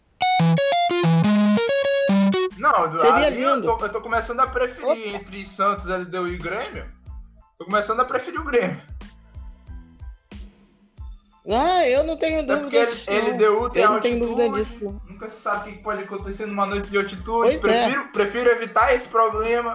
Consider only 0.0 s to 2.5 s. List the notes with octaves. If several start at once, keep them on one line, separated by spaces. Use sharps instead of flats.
F#5
E3
C#5
F5
F4
E3
G#3
A#4
C#5
C#5
G3
F#4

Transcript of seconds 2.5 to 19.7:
Não, seria lindo. Eu tô, eu tô, começando a preferir Opa. entre Santos, LDU e Grêmio. Tô começando a preferir o Grêmio. Ah, eu não tenho dúvida é disso. LDU tem eu não tenho dúvida disso. Não. Nunca se sabe o que pode acontecer numa noite de altitude. É. prefiro, é. prefiro evitar esse problema.